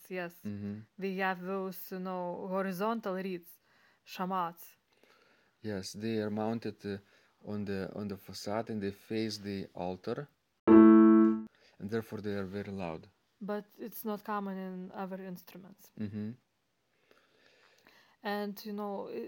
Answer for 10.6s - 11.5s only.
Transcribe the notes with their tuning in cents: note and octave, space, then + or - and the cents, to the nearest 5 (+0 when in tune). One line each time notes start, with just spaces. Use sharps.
A3 +0 E4 +5